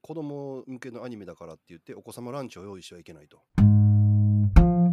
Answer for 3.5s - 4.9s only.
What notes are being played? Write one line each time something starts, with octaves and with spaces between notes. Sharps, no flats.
G#2
F3